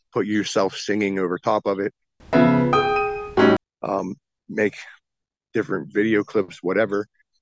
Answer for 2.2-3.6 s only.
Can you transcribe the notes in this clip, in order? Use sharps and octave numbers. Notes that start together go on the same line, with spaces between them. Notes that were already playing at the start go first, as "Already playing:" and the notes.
C#3 F3 B3 E5
G#4 G5 D#6
D#7
A2 G3 C#4 D#4 F#4 C#5